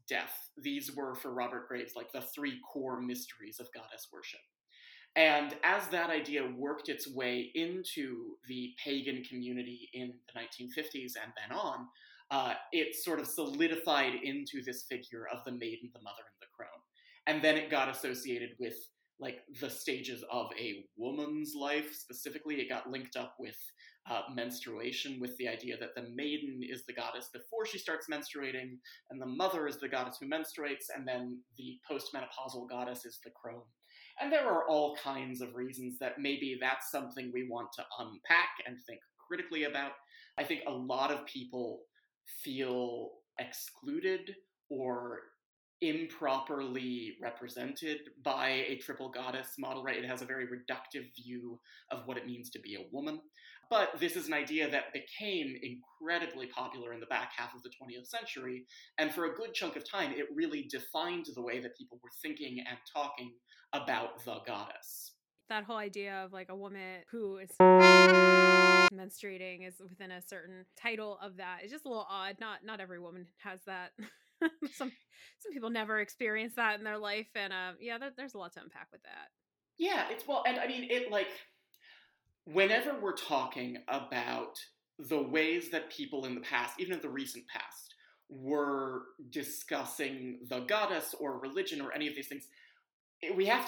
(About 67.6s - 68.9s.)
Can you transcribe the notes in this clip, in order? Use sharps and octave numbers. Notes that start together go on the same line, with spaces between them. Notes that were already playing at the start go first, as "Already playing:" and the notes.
Already playing: F#3
F4
F#4
F4